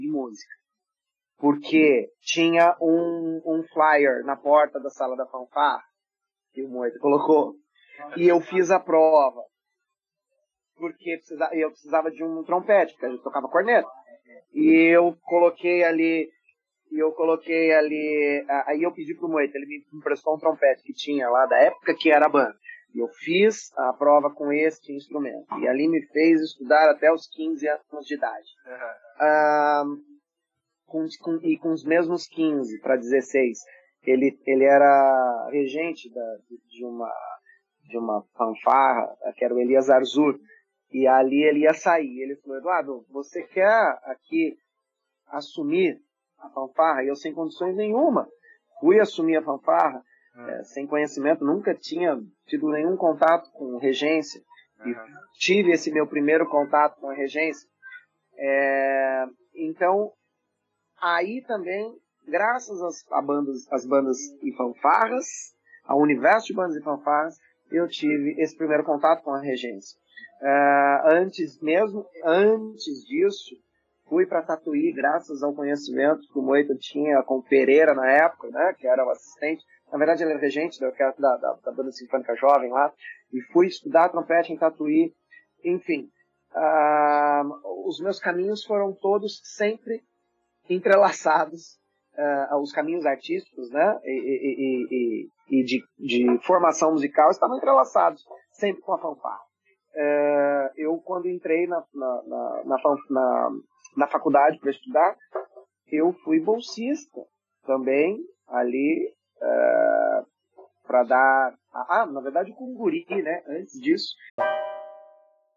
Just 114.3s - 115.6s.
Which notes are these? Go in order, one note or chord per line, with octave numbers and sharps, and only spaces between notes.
D5 D#5 G5 B5